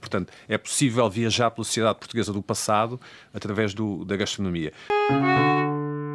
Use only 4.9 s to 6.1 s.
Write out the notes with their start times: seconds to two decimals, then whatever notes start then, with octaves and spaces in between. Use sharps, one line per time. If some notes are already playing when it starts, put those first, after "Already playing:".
Already playing: G#4
5.09 C#3
5.23 F#4
5.36 D3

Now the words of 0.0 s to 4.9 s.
Portanto, é possível viajar pela sociedade portuguesa do passado através do, da gastronomia.